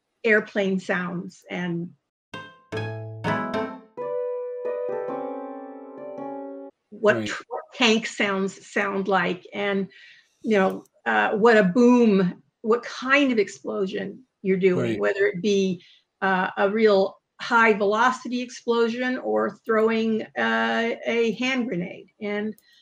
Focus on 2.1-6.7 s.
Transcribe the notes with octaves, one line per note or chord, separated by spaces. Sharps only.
C5
A2 G#5
F#3 G#3 B3 E4
A3 C4
B4 D5
B4 D5 D#5
G4 A4
C4 C#4 C#6 D6
D5
C#4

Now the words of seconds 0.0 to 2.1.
airplane sounds and